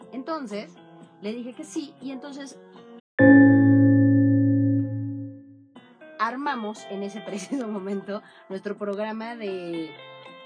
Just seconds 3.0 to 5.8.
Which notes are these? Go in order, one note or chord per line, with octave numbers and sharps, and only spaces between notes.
A2 C#4 C5 A6